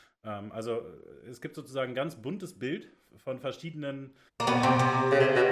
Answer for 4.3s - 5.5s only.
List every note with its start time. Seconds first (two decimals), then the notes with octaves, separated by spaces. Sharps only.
4.40 A#3
4.47 B2 B3
4.63 C3 C4
4.79 C3 C4
5.12 C#3
5.20 C3
5.36 B2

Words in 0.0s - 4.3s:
Ähm, also äh, es gibt sozusagen ein ganz buntes Bild von verschiedenen